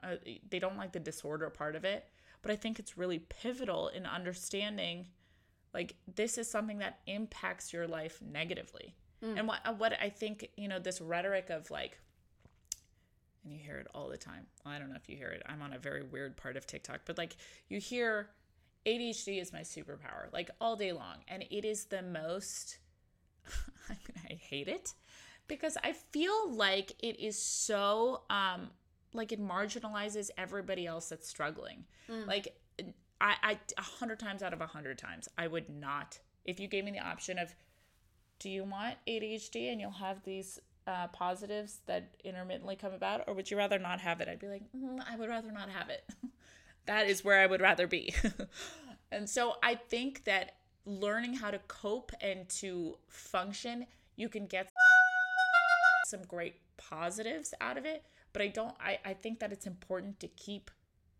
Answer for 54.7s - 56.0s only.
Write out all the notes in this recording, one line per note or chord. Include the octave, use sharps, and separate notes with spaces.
F#5
F#5
F5
F5
F#5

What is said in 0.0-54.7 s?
Uh, they don't like the disorder part of it, but I think it's really pivotal in understanding like this is something that impacts your life negatively. Mm. And what uh, what I think, you know, this rhetoric of like and you hear it all the time. Well, I don't know if you hear it. I'm on a very weird part of TikTok, but like you hear ADHD is my superpower like all day long and it is the most I hate it because I feel like it is so um like it marginalizes everybody else that's struggling. Mm. Like I I a hundred times out of a hundred times I would not if you gave me the option of do you want ADHD and you'll have these uh, positives that intermittently come about, or would you rather not have it? I'd be like, "Mm, I would rather not have it. that is where I would rather be. and so I think that learning how to cope and to function, you can get